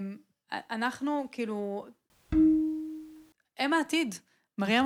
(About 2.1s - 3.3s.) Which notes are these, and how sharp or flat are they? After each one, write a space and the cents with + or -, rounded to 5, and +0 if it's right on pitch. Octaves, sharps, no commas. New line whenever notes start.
D#4 +10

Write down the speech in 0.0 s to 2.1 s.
אנחנו כאילו,